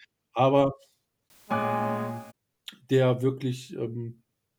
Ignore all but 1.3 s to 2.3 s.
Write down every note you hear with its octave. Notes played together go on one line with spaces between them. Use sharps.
A1 A#2 G#3 G#5 D6 F#6